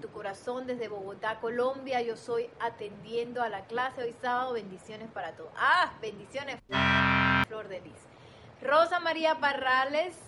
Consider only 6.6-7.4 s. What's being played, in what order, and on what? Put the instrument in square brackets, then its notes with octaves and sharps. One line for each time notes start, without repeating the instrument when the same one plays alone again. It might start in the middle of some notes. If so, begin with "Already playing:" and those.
[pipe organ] F2 C3 G3 C4 E5